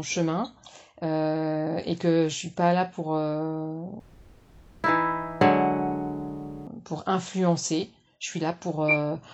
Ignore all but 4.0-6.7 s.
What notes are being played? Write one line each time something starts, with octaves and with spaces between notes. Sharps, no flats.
E3 D#4 E4
D3 F#3 G#3 F#5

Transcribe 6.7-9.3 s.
pour influencer. Je suis là pour euh,